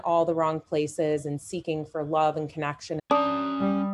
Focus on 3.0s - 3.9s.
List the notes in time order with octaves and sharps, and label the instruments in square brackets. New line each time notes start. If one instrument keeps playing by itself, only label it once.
[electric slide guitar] C#4 A5 A#5 [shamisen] D4 [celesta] D#6
[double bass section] G3